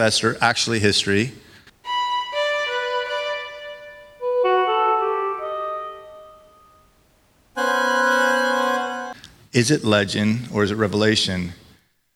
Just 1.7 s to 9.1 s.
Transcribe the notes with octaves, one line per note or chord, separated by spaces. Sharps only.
B5
D5
B4
D5
B4
F#4
A4
G4
D#5
B3 C#4 C5 G#5 F#6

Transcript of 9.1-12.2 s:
Is it legend or is it revelation?